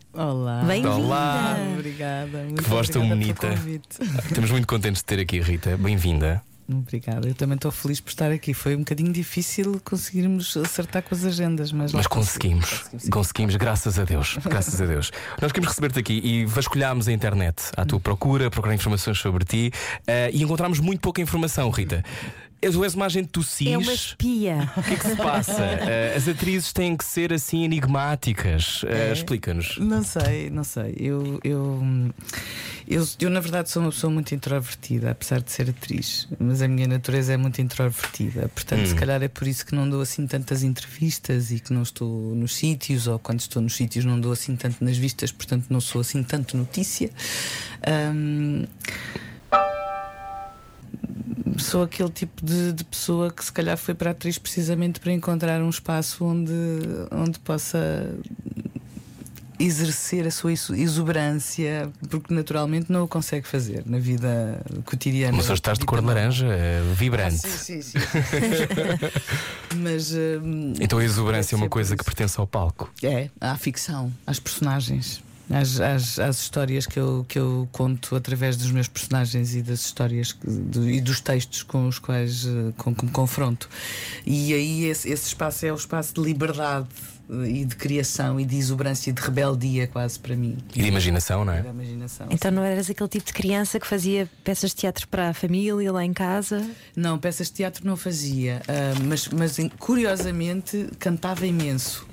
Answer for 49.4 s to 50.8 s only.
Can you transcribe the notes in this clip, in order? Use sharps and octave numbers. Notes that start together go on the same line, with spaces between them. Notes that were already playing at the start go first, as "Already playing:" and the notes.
D5 G5 D6 E6